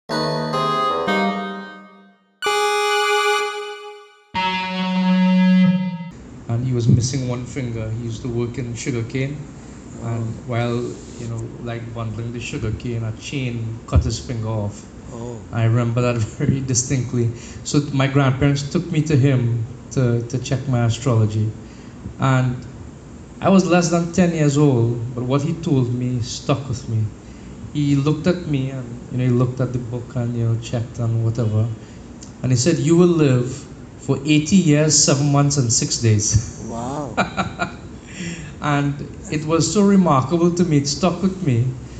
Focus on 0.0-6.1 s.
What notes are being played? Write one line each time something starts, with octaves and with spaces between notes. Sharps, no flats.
D#2 A3 D#4 B4
C3 C4 G#4
E2
G3 A#3 D#4
G#4 D6 F#6
F#3 A#5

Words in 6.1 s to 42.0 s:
And he was missing one finger. He used to work in sugarcane. And while, you know, like bundling the sugarcane, a chain cut his finger off. Oh. I remember that very distinctly. So my grandparents took me to him to, to check my astrology. And I was less than 10 years old, but what he told me stuck with me. He looked at me and you know he looked at the book and you know checked and whatever. And he said, You will live for 80 years, 7 months and 6 days. Wow. and it was so remarkable to me, it stuck with me.